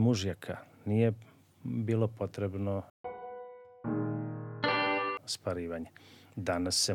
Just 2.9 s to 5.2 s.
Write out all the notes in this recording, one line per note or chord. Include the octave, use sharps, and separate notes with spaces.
B4 F#5
A#2 D#3 G#3
D4 G4 B4 D6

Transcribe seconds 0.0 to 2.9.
mužjaka, nije bilo potrebno